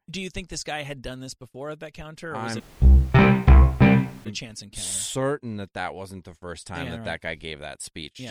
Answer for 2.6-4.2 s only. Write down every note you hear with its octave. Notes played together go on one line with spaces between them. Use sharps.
C2
C3 G3
C2
C3 G3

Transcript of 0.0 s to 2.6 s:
Do you think this guy had done this before at that counter, or was it